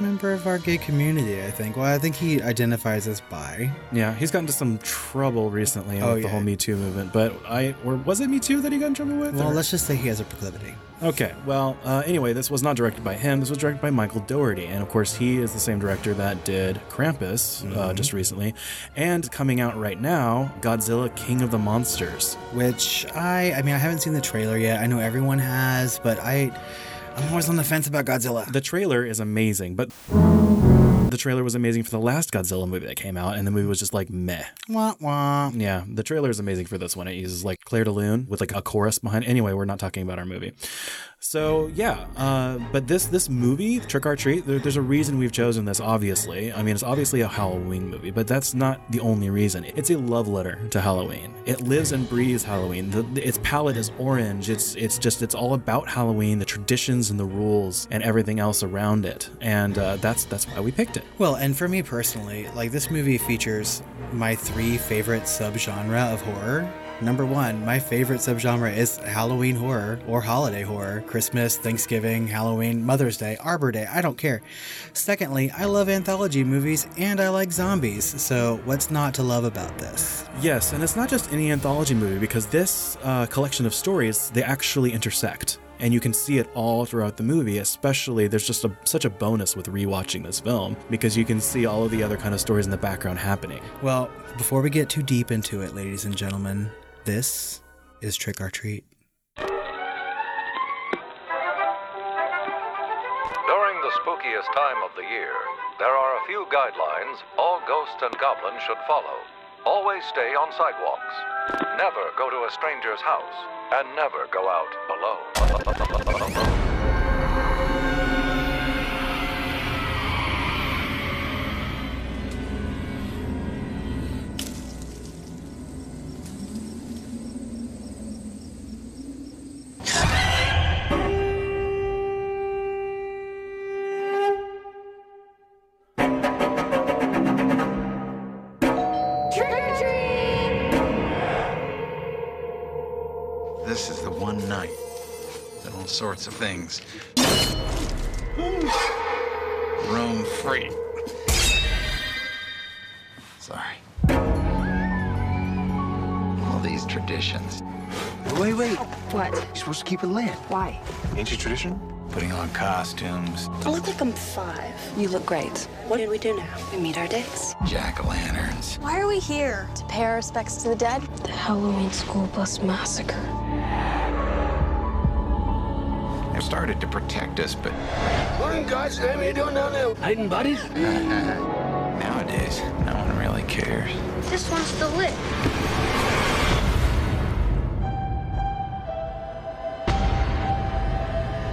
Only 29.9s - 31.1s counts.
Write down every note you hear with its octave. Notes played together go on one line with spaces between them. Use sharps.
F2 E3 G#3 A3
F1 C2 F2 A#2 F#3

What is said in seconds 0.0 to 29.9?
member of our gay community, I think. Well, I think he identifies as bi. Yeah, he's gotten into some trouble recently Oh, with the whole Me Too movement. But I, or was it Me Too that he got in trouble with? Well, or- let's just say he has a proclivity. Okay, well, uh, anyway, this was not directed by him. This was directed by Michael Dougherty. And of course, he is the same director that did Krampus uh, just recently. And coming out right now, Godzilla King of the Monsters. which I I mean I haven't seen the trailer yet. I know everyone has, but I I'm always on the fence about Godzilla. The trailer is amazing, but